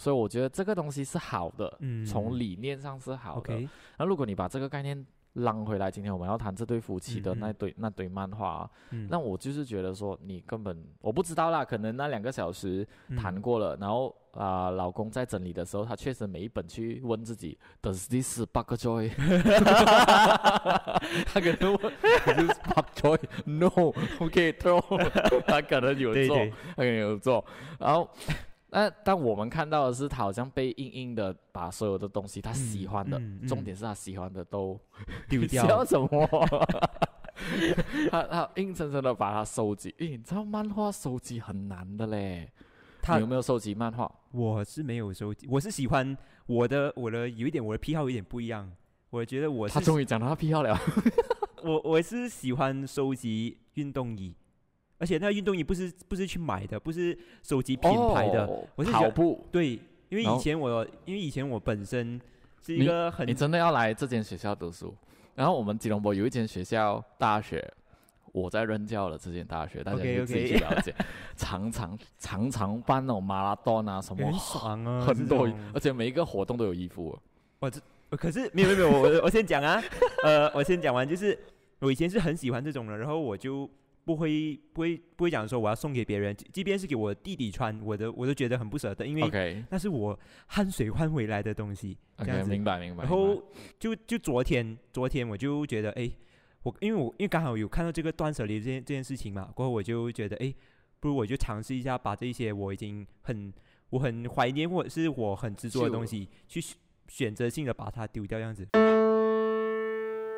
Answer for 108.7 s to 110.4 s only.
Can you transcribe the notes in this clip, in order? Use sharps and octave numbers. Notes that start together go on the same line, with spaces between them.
A3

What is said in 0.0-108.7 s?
所以我觉得这个东西是好的，嗯。从理念上是好的。那如果你把这个概念浪回来，今天我们要谈这对夫妻的那堆、那堆漫画啊，嗯那我就是觉得说，你根本我不知道啦，可能那两个小时嗯谈过了，然后啊、老公在整理的时候，他确实每一本去问自己，Does this bug joy？他可能问，Does bug joy？No，OK，、throw，他可能有做，他可能有做，然后。那但我们看到的是，他好像被硬硬的把所有的东西，他喜欢的，嗯嗯重点是他喜欢的都丢笑掉， 什么？他他硬生生的把它收集。诶，你知道漫画收集很难的嘞。他你有没有收集漫画？我是没有收集，我是喜欢我的我的有一点我的癖好有点不一样，我觉得我是他终于讲到他癖好了。我我是喜欢收集运动衣，而且那个运动衣不是不是去买的，不是手机品牌的，哦我是跑步。对，因为以前我因为以前我本身是一个很你真的要来这间学校读书？然后我们吉隆坡有一间学校大学，我在任教了这间大学，大家可以自己去了解。常常常常办那种马拉松啊什么很，爽啊， 很多，而且每一个活动都有衣服。我这可是没有没有没有，我我先讲啊，呃，我先讲完，就是我以前是很喜欢这种的，然后我就不会不会不会讲说我要送给别人，即即便是给我弟弟穿，我的我都觉得很不舍得，因为那是我汗水换回来的东西，这样子。明白明白。然后就就昨天昨天我就觉得，哎，我因为我因为刚好有看到这个断舍离这件这件事情嘛，过后我就觉得，哎，不如我就尝试一下把这一些我已经很我很怀念或者是我很执着的东西，去选选择性的把它丢掉这样子。